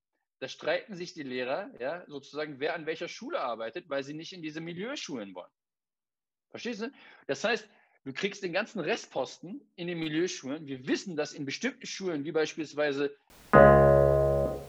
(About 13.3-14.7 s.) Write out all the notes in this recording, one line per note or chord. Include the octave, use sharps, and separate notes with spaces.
C#2 G#3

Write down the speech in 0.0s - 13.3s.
da streiten sich die Lehrer, ja, sozusagen, wer an welcher Schule arbeitet, weil sie nicht in diese Milieuschulen wollen. Verstehst du? Das heißt, du kriegst den ganzen Restposten in den Milieuschulen. Wir wissen, dass in bestimmten Schulen, wie beispielsweise